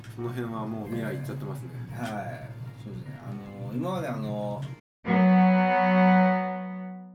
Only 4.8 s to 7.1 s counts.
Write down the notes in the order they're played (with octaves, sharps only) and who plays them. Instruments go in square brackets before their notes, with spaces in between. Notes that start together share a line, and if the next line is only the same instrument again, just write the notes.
[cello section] F#3 B3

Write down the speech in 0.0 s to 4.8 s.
その辺はもう未来行っちゃってますね、い、はい、そうですね。あの今まであの